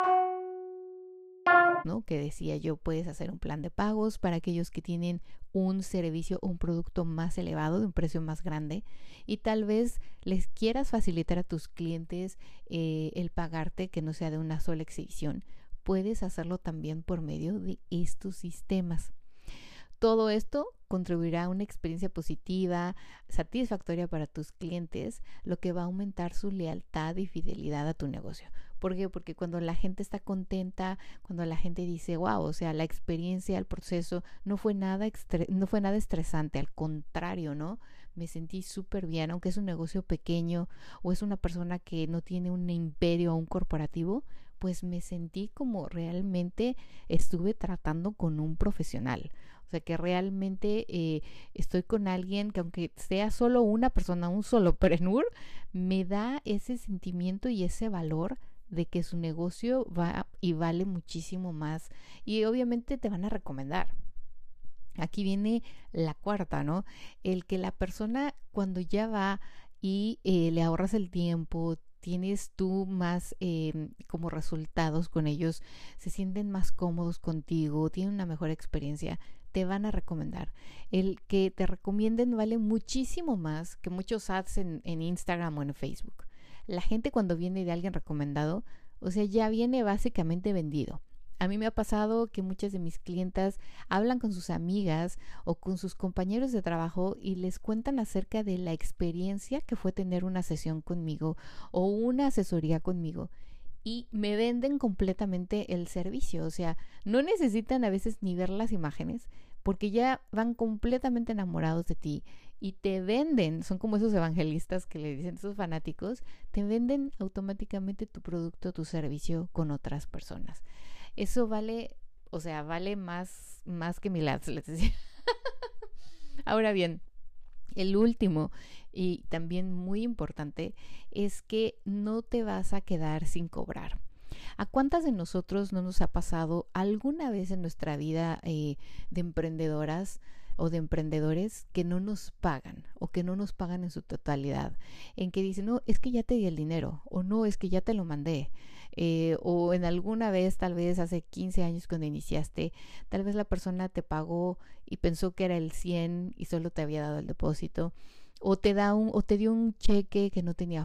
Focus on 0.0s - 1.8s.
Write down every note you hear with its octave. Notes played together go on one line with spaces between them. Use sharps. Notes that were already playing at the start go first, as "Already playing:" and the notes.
Already playing: F#4
F4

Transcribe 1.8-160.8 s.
¿no? Que decía yo, puedes hacer un plan de pagos para aquellos que tienen un servicio o un producto más elevado, de un precio más grande, y tal vez les quieras facilitar a tus clientes eh, el pagarte que no sea de una sola exhibición. Puedes hacerlo también por medio de estos sistemas. Todo esto contribuirá a una experiencia positiva, satisfactoria para tus clientes, lo que va a aumentar su lealtad y fidelidad a tu negocio. ¿Por qué? Porque cuando la gente está contenta, cuando la gente dice, wow, o sea, la experiencia, el proceso no fue nada, no fue nada estresante, al contrario, ¿no? Me sentí súper bien, aunque es un negocio pequeño o es una persona que no tiene un imperio o un corporativo, pues me sentí como realmente estuve tratando con un profesional. O sea, que realmente eh, estoy con alguien que aunque sea solo una persona, un solo prenur, me da ese sentimiento y ese valor de que su negocio va y vale muchísimo más. Y obviamente te van a recomendar. Aquí viene la cuarta, ¿no? El que la persona cuando ya va y eh, le ahorras el tiempo, tienes tú más em, como resultados con ellos, se sienten más cómodos contigo, tienen una mejor experiencia, te van a recomendar. El que te recomienden vale muchísimo más que muchos ads en, en Instagram o en Facebook. La gente cuando viene de alguien recomendado, o sea, ya viene básicamente vendido. A mí me ha pasado que muchas de mis clientas hablan con sus amigas o con sus compañeros de trabajo y les cuentan acerca de la experiencia que fue tener una sesión conmigo o una asesoría conmigo. y me venden completamente el servicio. O sea, no necesitan a veces ni ver las imágenes porque ya van completamente enamorados de ti y te venden, son como esos evangelistas que le dicen, esos fanáticos, te venden automáticamente tu producto, tu servicio con otras personas. Eso vale, o sea, vale más, más que mil ads, les decía. Ahora bien, el último y también muy importante es que no te vas a quedar sin cobrar. ¿A cuántas de nosotros no nos ha pasado alguna vez en nuestra vida eh, de emprendedoras o de emprendedores que no nos pagan o que no nos pagan en su totalidad? En que dicen, no, es que ya te di el dinero o no, es que ya te lo mandé. Eh, o en alguna vez, tal vez hace 15 años cuando iniciaste, tal vez la persona te pagó y pensó que era el 100 y solo te había dado el depósito o te da un o te dio un cheque que no tenía